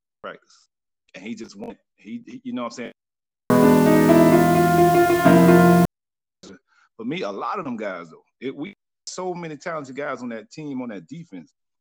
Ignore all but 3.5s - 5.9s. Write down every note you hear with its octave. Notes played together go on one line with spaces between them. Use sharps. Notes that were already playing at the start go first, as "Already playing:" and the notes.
Already playing: E2 B2 G#3 B3
D4
D#4
E4
F4
F4
F4
F4
F4
F2 C3 F3 A#3 E4
F4